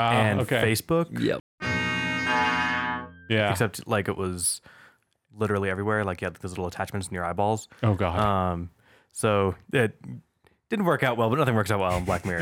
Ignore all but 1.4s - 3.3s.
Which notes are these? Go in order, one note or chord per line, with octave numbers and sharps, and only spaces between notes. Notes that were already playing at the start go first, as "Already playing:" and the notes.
F2 B2 F#3 D#4
B2 G6